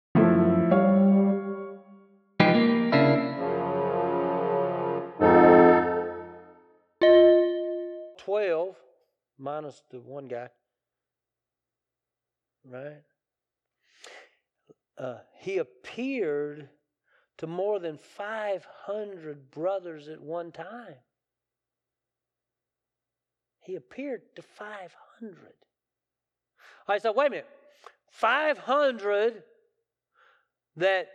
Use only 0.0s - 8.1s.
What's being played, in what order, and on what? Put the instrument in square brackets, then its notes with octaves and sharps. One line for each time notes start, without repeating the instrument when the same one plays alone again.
[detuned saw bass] F#2 [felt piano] F3 A3 E4
[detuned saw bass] G3 [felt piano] C#5 F5
[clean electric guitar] F3 G#3 D#4 G4 G#4 B4
A#3
C#3 A#3 D4 E4
[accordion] F#2 C#3 F3
[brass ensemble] F2 G#2 [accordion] D#4 A4
[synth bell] F4 D#5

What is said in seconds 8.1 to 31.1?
12, minus the one guy. Right? Uh, he appeared to more than 500 brothers at one time. He appeared to 500. I said, wait a minute. 500 that,